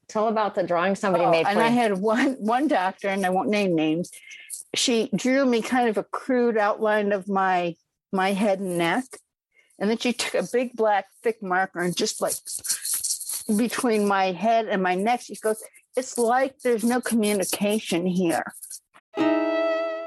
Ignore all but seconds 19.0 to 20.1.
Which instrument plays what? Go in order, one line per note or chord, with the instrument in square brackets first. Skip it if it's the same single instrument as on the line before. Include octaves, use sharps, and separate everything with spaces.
[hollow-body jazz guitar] D#4 E4 G#4 [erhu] E5